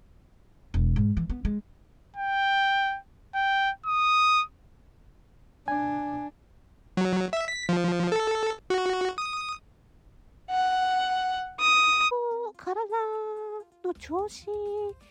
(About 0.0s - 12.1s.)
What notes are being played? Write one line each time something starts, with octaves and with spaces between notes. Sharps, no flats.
E1
G#2
E3
B3
G#3
G5
G5
D#6
D4 G#5
F#3
E5
B6
F3
A4
F#4
D#6
F#5
D#6